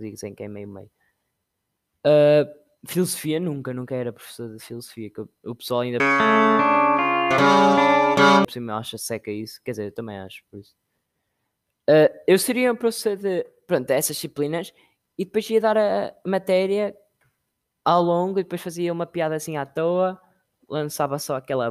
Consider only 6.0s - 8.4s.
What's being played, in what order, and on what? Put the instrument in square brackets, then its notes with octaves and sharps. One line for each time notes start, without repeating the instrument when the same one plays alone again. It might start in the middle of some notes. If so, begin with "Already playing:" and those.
Already playing: [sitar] C#3
[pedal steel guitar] A3
D4
F4
[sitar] C3
[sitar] C#3 [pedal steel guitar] G3
[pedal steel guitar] D4
[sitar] C#3 [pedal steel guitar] G3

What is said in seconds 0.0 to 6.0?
dizem que é meio-meio. Ah, filosofia nunca, nunca era professor de filosofia. Que o pessoal ainda